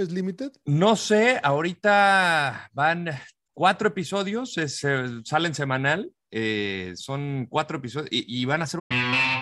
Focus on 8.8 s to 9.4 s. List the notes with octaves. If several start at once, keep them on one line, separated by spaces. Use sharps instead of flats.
B2
C3